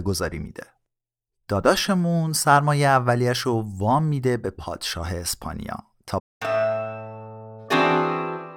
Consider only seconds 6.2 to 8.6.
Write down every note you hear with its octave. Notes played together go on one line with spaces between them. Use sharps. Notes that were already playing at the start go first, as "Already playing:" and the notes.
A2 E5
E3 C4 D4 F#4 G#4 D5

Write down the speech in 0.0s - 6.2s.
گذاری میده. داداشمون سرمایه اولیش رو وام میده به پادشاه اسپانیا تا